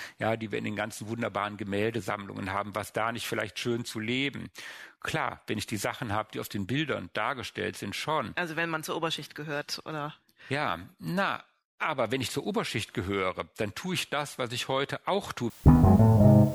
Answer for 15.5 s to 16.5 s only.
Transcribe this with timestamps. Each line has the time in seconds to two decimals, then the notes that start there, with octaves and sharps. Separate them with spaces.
15.66 D2 D#3 B3
15.83 F#2 F#3 G#3
15.99 A2
16.20 G#2 C3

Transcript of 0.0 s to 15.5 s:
ja, die wir in den ganzen wunderbaren Gemäldesammlungen haben, was da nicht vielleicht schön zu leben. Klar, wenn ich die Sachen habe, die auf den Bildern dargestellt sind, schon. Also wenn man zur Oberschicht gehört, oder? Ja, na, aber wenn ich zur Oberschicht gehöre, dann tue ich das, was ich heute auch tue,